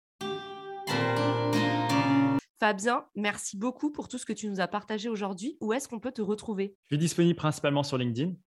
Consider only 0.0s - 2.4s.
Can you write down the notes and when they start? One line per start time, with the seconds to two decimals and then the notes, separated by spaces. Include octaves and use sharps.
0.21 G4
0.87 A#2 C4 A#4 A5 B5 C6
1.16 D4
1.53 A#3 D#4 F4 A#4
1.89 C#3 D5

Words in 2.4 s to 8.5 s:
Fabien, merci beaucoup pour tout ce que tu nous as partagé aujourd'hui. Où est-ce qu'on peut te retrouver? Je suis disponible principalement sur LinkedIn.